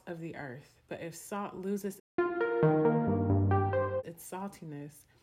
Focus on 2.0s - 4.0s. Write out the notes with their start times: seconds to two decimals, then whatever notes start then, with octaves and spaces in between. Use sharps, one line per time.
2.18 F4
2.41 A#4
2.63 D#3
2.85 A#3
3.07 G2
3.30 G2
3.51 G4
3.73 C5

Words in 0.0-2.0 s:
of the earth, but if salt loses